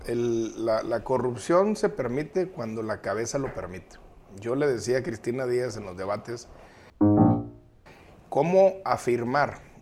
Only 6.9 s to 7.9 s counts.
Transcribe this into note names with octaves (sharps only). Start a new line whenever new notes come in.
G#2
A#1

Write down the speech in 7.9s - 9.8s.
¿cómo afirmar